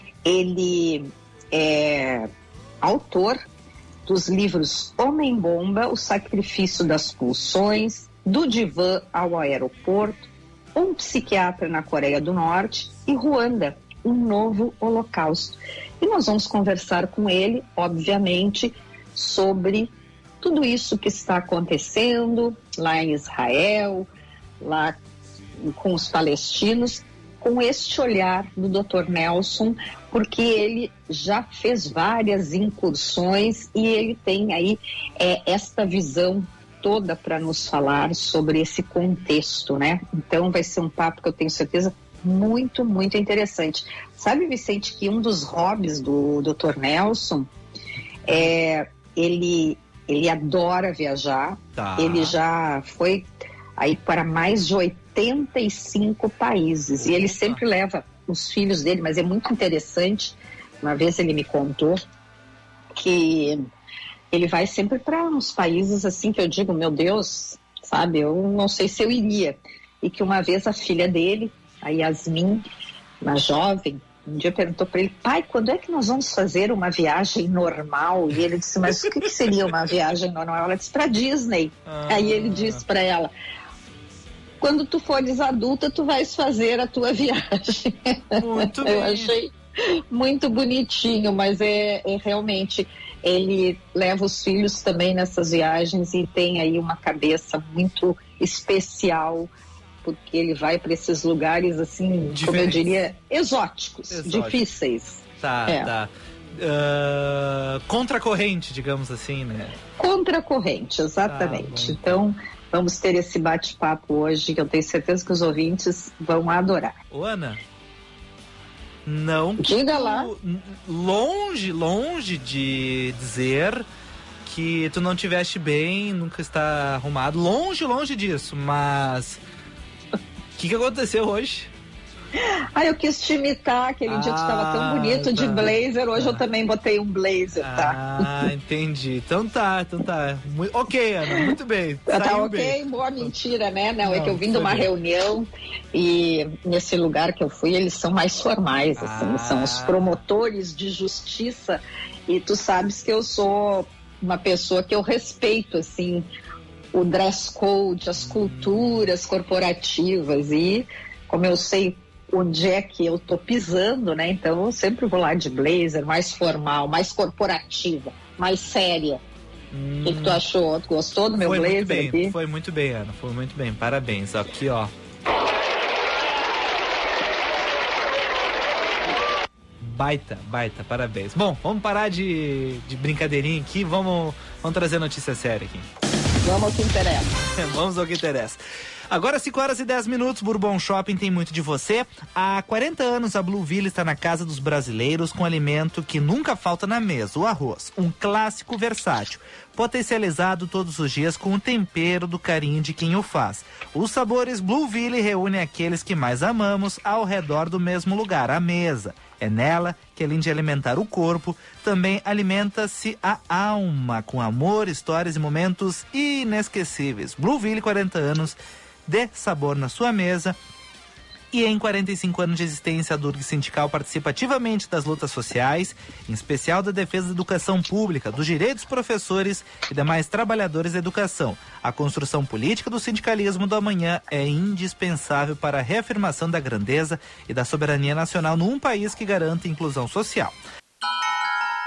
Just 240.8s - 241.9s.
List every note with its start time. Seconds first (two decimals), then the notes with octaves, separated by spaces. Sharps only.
241.01 G#5 B5 E6 F#6 F#7 G7
241.22 A5 E6 A#6 C#7
241.41 F6 G#6
241.61 A#5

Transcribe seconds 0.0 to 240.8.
Ele é autor dos livros Homem Bomba, O Sacrifício das Pulsões, Do Divã ao Aeroporto, Um Psiquiatra na Coreia do Norte e Ruanda, Um Novo Holocausto. E nós vamos conversar com ele, obviamente, sobre tudo isso que está acontecendo lá em Israel, lá com os palestinos, com este olhar do Dr. Nelson, porque ele já fez várias incursões e ele tem aí é, esta visão toda para nos falar sobre esse contexto, né? Então vai ser um papo que eu tenho certeza muito, muito interessante. Sabe, Vicente, que um dos hobbies do Dr. Nelson é ele ele adora viajar. Tá. Ele já foi aí para mais de 85 países. E ele sempre leva os filhos dele, mas é muito interessante. Uma vez ele me contou que ele vai sempre para uns países assim que eu digo, meu Deus, sabe, eu não sei se eu iria. E que uma vez a filha dele, a Yasmin, uma jovem, um dia perguntou para ele, pai, quando é que nós vamos fazer uma viagem normal? E ele disse, mas o que, que seria uma viagem normal? Ela disse, para Disney. Ah. Aí ele disse para ela, quando tu fores adulta, tu vais fazer a tua viagem. Muito Eu bem. achei muito bonitinho, mas é, é realmente ele leva os filhos também nessas viagens e tem aí uma cabeça muito especial porque ele vai para esses lugares assim, como eu diria, exóticos, Exóticos. difíceis. Tá, É. tá. Ah, contracorrente, digamos assim, né? Contra corrente, exatamente. Tá então, vamos ter esse bate-papo hoje que eu tenho certeza que os ouvintes vão adorar. Ô, Ana, não. Diga lá. Longe, longe de dizer que tu não tiveste bem, nunca está arrumado. Longe, longe disso, mas. O que, que aconteceu hoje? Ah, eu quis te imitar, aquele dia tu estava Ah, tão bonito de tá. blazer, hoje Tá. eu também botei um blazer, tá? Ah, entendi. Então tá, então tá. Ok, Ana, muito bem. Tá Saiu ok, bem. boa mentira, né? Não, é Não, que eu vim de uma bem. reunião e nesse lugar que eu fui, eles são mais formais, assim, Ah. são os promotores de justiça e tu sabes que eu sou uma pessoa que eu respeito, assim, o dress code, as culturas corporativas e como eu sei onde é que eu tô pisando, né? Então eu sempre vou lá de blazer, mais formal, mais corporativa, mais séria. O que, que tu achou? Tu gostou do meu foi blazer muito bem, aqui? foi muito bem, Ana. Foi muito bem. Parabéns. Aqui, ó. Baita, baita, parabéns. Bom, vamos parar de, de brincadeirinha aqui, vamos, vamos trazer notícia séria aqui. Vamos ao que interessa. Vamos ao que interessa. Agora 5 horas e 10 minutos, Bourbon Shopping tem muito de você. Há 40 anos a Blueville está na casa dos brasileiros com alimento que nunca falta na mesa, o arroz. Um clássico versátil, potencializado todos os dias com o tempero do carinho de quem o faz. Os sabores Blueville reúnem aqueles que mais amamos ao redor do mesmo lugar, a mesa. É nela que, além de alimentar o corpo, também alimenta-se a alma com amor, histórias e momentos inesquecíveis. Blueville, 40 anos dê sabor na sua mesa. E em 45 anos de existência, a Durg Sindical participa ativamente das lutas sociais, em especial da defesa da educação pública, dos direitos dos professores e demais trabalhadores da educação. A construção política do sindicalismo do amanhã é indispensável para a reafirmação da grandeza e da soberania nacional num país que garanta inclusão social.